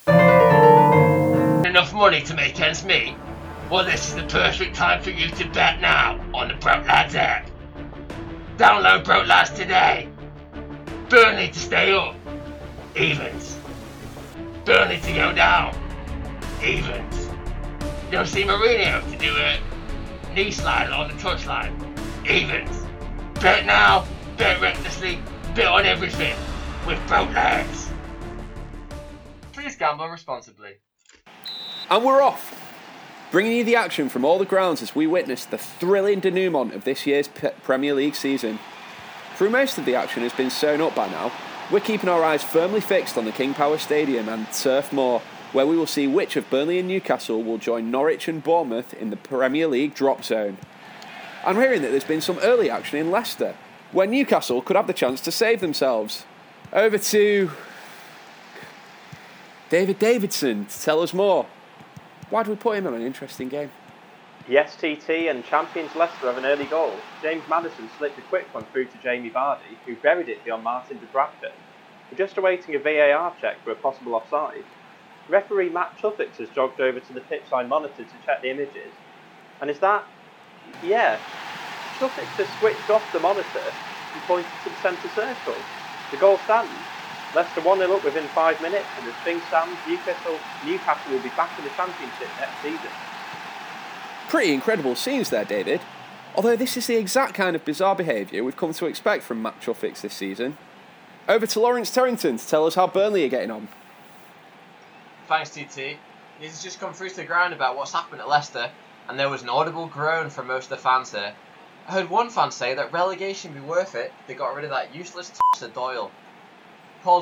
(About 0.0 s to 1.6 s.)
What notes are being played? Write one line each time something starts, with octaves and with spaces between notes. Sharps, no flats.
E2 C3 F3 D5
C5
B4
A#4
D3 F#3 A#3 A4
A#4
B4
G2 D#3 F#3 A#3 C5
B2 F#3 A3 C4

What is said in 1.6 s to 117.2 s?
enough money to make ends meet? Well, this is the perfect time for you to bet now on the Broke Lads app. Download Broke Lads today. Burnley to stay up. Evens. Burnley to go down. Evens. You'll see Mourinho to do a knee slide on the touchline. Evens. Bet now, bet recklessly, bet on everything with both hands. Please gamble responsibly. And we're off! Bringing you the action from all the grounds as we witness the thrilling denouement of this year's P- Premier League season. Through most of the action has been sewn up by now, we're keeping our eyes firmly fixed on the King Power Stadium and Turf Moor, where we will see which of Burnley and Newcastle will join Norwich and Bournemouth in the Premier League drop zone. I'm hearing that there's been some early action in Leicester, where Newcastle could have the chance to save themselves. Over to David Davidson to tell us more. Why do we put him on an interesting game? Yes, TT and champions Leicester have an early goal. James Maddison slipped a quick one through to Jamie Vardy, who buried it beyond Martin Dúbravka. We're just awaiting a VAR check for a possible offside. Referee Matt Tuffix has jogged over to the pitchline monitor to check the images. And is that. Yeah. Tuffix has switched off the monitor and pointed to the centre circle. The goal stands. Leicester 1 0 up within five minutes, and as things stand, Newcastle, Newcastle will be back in the Championship next season. Pretty incredible scenes there, David. Although this is the exact kind of bizarre behaviour we've come to expect from Matt Chuffix this season. Over to Lawrence Terrington to tell us how Burnley are getting on. Thanks, TT. News has just come through to the ground about what's happened at Leicester, and there was an audible groan from most of the fans here. I heard one fan say that relegation would be worth it if they got rid of that useless tosser Doyle. Paul